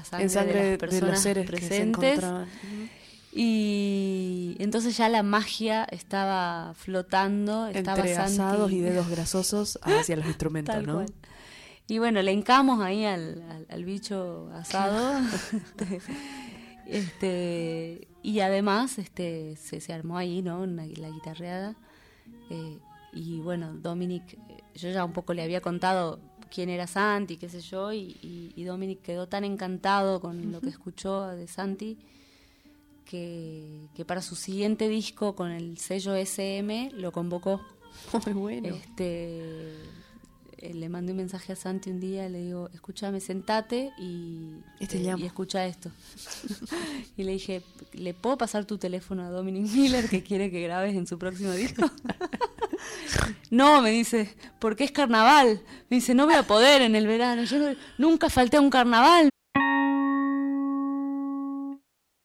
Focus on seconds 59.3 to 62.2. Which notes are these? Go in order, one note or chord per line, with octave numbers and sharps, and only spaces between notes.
C#4 A#5